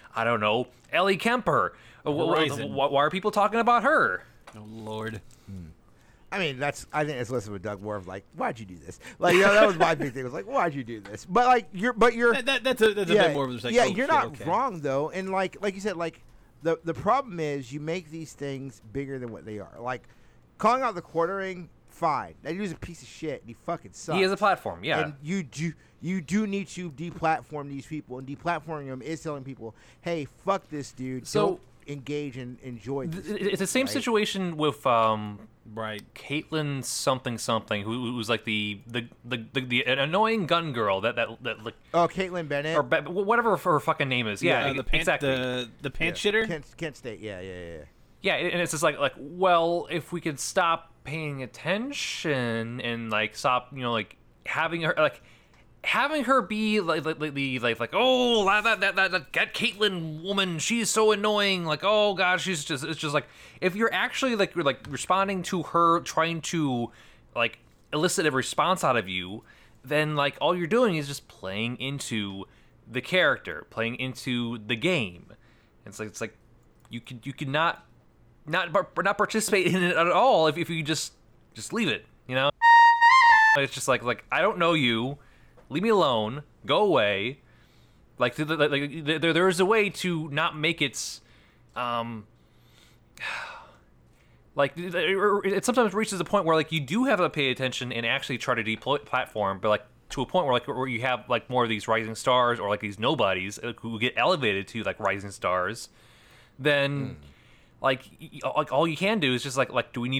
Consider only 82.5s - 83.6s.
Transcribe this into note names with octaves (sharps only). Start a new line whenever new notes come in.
A#5
A#5
C6
A#5
A5